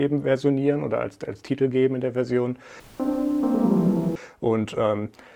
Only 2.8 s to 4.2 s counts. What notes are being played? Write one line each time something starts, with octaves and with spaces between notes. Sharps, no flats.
C4 D4
A#3 C4
G#3 A#3
F3 G3
E3 F#3
F3
E3